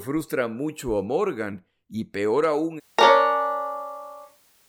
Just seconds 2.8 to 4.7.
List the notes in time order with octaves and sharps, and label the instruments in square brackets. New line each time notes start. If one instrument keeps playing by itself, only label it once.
[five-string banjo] C#4 D4 A#4